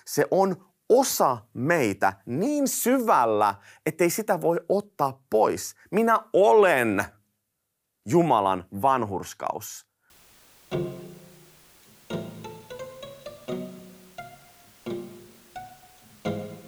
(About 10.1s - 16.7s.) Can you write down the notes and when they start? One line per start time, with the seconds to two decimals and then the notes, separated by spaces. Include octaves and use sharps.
10.72 F2 C3 D#3 F#3
12.10 A2 E3 G3 A#4
12.45 A4
12.71 B4
12.79 C5
13.03 C#5
13.26 D5
13.48 B2 F#3 D#5
14.18 F5
14.87 A#2 G3
15.56 F#5
16.25 G#2 E3 G3 F5